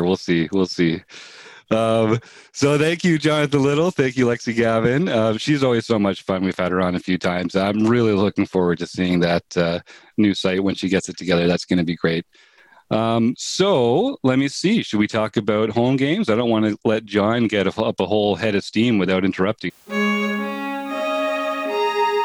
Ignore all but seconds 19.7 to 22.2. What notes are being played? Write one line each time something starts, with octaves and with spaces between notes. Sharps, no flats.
G#3 C#5
C#4
C#4 D#5
G#4 A#5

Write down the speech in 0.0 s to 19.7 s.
We'll see. We'll see. Um, so thank you, Jonathan Little. Thank you, Lexi Gavin. Uh, she's always so much fun. We've had her on a few times. I'm really looking forward to seeing that uh, new site when she gets it together. That's going to be great. Um, so let me see. Should we talk about home games? I don't want to let John get up a whole head of steam without interrupting